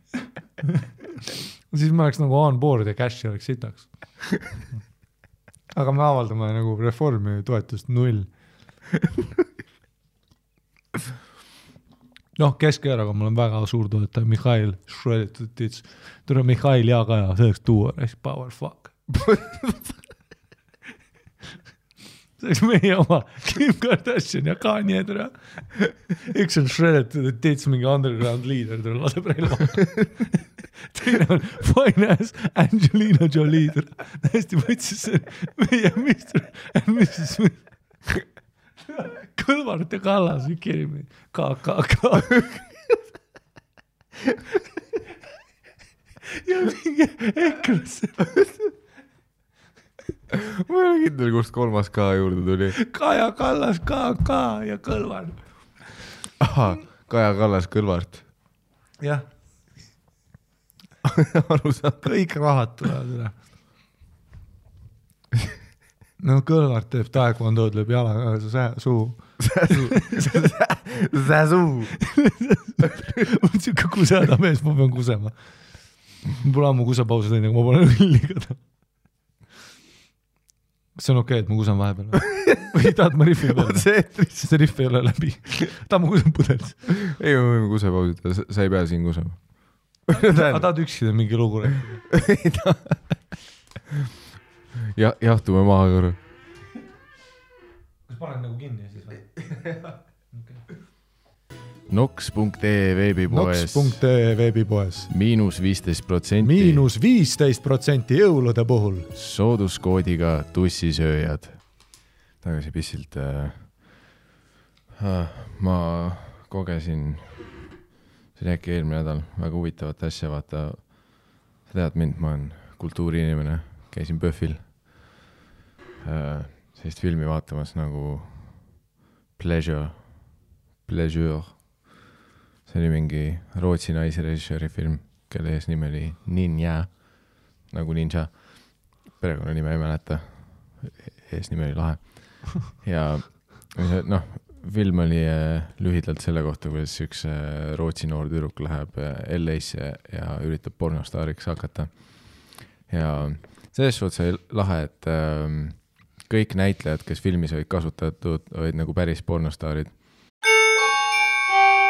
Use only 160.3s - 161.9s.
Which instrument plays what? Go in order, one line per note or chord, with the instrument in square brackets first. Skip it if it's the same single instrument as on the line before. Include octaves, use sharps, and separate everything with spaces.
[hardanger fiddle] A4 [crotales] G6 C#7 F7
[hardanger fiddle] G#5 [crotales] C#6
[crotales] D7
[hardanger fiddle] G4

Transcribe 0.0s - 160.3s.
siis ma oleks nagu on board ja cash'i oleks sitaks. aga me avaldame nagu reformi toetust null. noh, Keskerakonnal on väga suur toetaja, Mihhail Šredetitš. tule Mihhail ja Kaja, see oleks duo, power fuck. See oleks meie oma Kim Kardashian ja Kanye türa. üks on Shredded Tits, mingi underground leader, ta laseb relva. teine on fine ass Angelina Jolie, täiesti võtsis see meie Mr and Mrs Kõlvart ja Kallas, you kidding me, KKK. ja mingi EKRE-sse ma ei ole kindel, kust kolmas K juurde tuli. Kaja Kallas, KK ja Kõlvart. ahah, Kaja Kallas Kõlvart. jah, aru saad? kõik rahad tulevad üle. no Kõlvart teeb taekwondo'd, lööb jalaga sää- suhu. Säsu. on siuke kuseda mees, ma pean kusema. mul pole ammu kusepausi teinud, aga ma panen õlli ka. Kas see on okei okay,, et ma kusan vahepeal või? või tahad ma rihvi peale? otse-eetris. see rihv ei ole läbi. tahad ma kusan pudelis? ei, me võime kusepausi, sa ei pea siin kusema. aga tahad üksi mingi lugu rääkida? ja jahtume maha korra. kas panen nagu kinni siis või? Nox.ee veebipoes Nox.ee veebipoes. miinus viisteist protsenti. miinus viisteist protsenti jõulude puhul. sooduskoodiga tussisööjad. tagasi pissilt äh,. ma kogesin, see oli äkki eelmine nädal, väga huvitavat asja, vaata. sa tead mind, ma olen kultuuriinimene, käisin PÖFFil äh, sellist filmi vaatamas nagu Pleasure, Pleasure. See oli mingi Rootsi naisrežissööri film, kelle eesnimi oli Ninja, nagu ninja perekonnanime ei mäleta, eesnimi oli lahe. ja noh, film oli äh, lühidalt selle kohta, kuidas üks äh, Rootsi noor tüdruk läheb äh, LA-sse ja üritab pornostaariks hakata. ja selles suhtes oli lahe, et ähm, kõik näitlejad, kes filmis olid kasutatud, olid nagu päris pornostaarid.